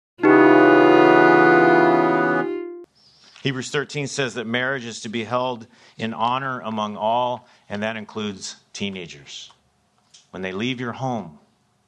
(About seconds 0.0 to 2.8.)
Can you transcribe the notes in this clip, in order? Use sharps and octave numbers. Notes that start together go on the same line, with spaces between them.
C#3 E3 B3 D#4 F4 G4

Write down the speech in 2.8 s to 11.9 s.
Hebrews 13 says that marriage is to be held in honor among all, and that includes teenagers. When they leave your home,